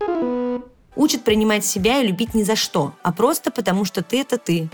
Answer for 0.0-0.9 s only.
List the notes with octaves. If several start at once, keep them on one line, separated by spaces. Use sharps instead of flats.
G#4
F4
E4
B3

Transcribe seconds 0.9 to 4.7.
Учит принимать себя и любить не за что, а просто потому, что ты– это ты,